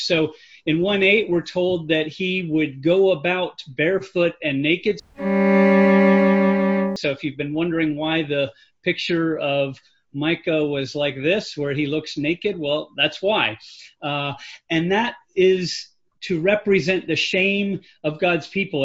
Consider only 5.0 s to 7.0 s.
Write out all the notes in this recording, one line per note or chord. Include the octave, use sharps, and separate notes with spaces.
G3 C#4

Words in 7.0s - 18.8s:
So if you've been wondering why the picture of Micah was like this, where he looks naked, well, that's why. Uh, and that is to represent the shame of God's people.